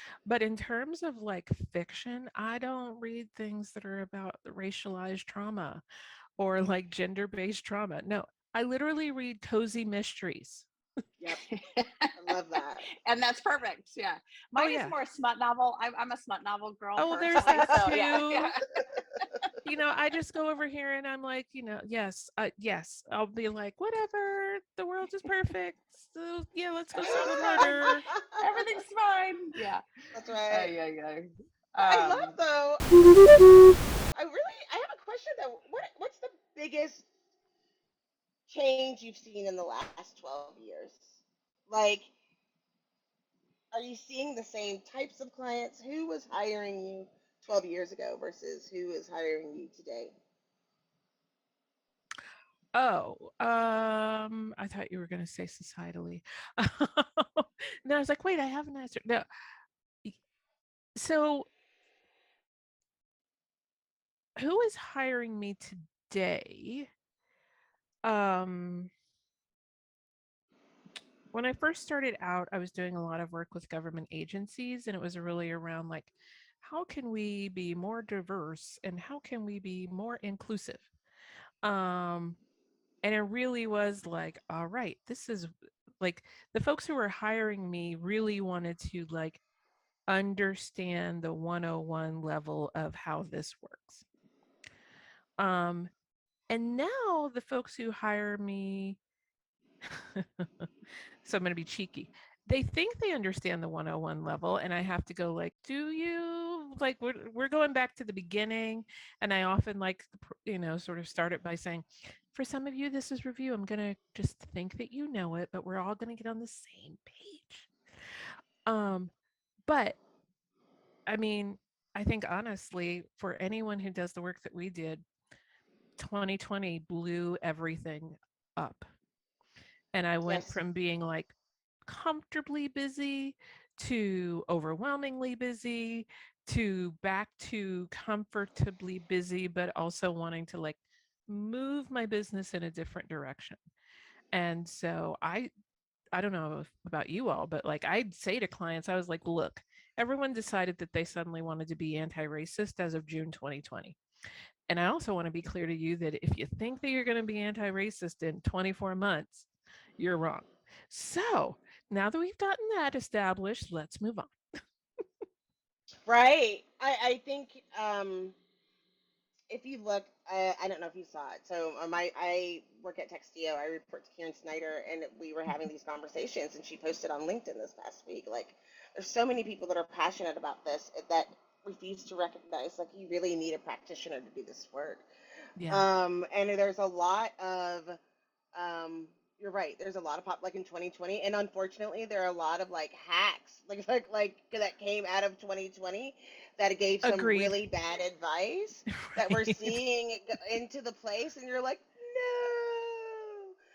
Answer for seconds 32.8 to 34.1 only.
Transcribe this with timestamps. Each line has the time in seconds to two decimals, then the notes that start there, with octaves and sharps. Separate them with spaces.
32.91 F4
33.03 F4
33.15 G4
33.27 D5
33.39 F#4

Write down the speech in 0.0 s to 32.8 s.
But in terms of like fiction, I don't read things that are about the racialized trauma or like gender based trauma. No, I literally read cozy mysteries. yep, I love that. and that's perfect. Yeah, mine Oh, yeah. is more smut novel. I'm, I'm a smut novel girl. Oh, there's that so, yeah, too. yeah. you know, I just go over here and I'm like, you know, yes, uh, yes, I'll be like, whatever, the world is perfect. So yeah, let's go solve a murder. Everything's fine. Yeah, That's yeah, right. yeah, yeah. I Um, love though.